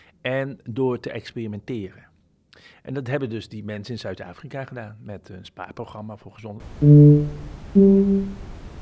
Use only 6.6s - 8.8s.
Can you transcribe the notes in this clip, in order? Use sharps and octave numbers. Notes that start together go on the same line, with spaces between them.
D3
G3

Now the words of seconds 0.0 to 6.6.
En door te experimenteren. En dat hebben dus die mensen in Zuid-Afrika gedaan met een spaarprogramma voor gezonde.